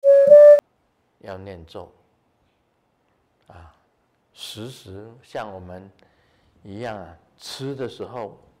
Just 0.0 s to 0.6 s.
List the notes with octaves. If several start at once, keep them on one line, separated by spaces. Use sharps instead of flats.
C#5
D5